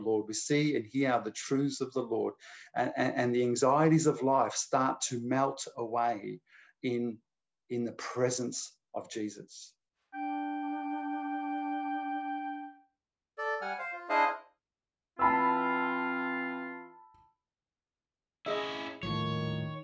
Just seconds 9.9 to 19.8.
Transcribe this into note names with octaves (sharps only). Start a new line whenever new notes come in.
D4 G5
A4 D5
G3 F#5 G#5 F6
C5 F5
F4
D4 E4 G#4 C5 D#5 F5
E3 C4 F4 A5 B5 E6
C#4 E4 G#4 D#5 E5
D#1 A2 D#3 F3 C#5